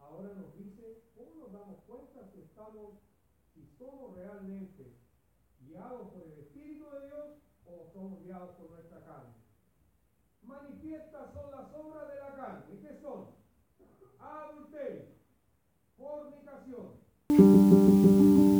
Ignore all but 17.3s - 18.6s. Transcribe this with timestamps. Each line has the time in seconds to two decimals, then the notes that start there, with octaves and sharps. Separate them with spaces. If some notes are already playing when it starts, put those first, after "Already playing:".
Already playing: D4
17.38 G3
17.54 G3
17.71 G3
17.88 G3
18.04 G3
18.19 D4
18.36 D4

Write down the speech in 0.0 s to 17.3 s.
ahora nos dice, ¿cómo nos damos cuenta si estamos, si somos realmente guiados por el Espíritu de Dios o somos guiados por nuestra carne? Manifiestas son las obras de la carne. ¿Y qué son? Adulterio, fornicación,